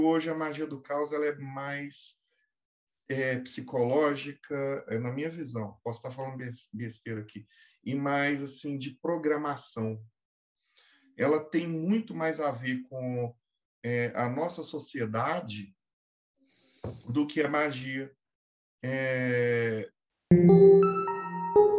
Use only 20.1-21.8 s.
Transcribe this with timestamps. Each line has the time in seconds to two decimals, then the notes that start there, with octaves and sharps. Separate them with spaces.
20.31 F3
20.49 G4
20.83 E6
21.07 A#5
21.56 G#4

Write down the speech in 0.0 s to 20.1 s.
hoje a magia do caos ela é mais é, psicológica, é, na minha visão, posso estar falando besteira aqui, e mais assim de programação. Ela tem muito mais a ver com é, a nossa sociedade do que a magia é,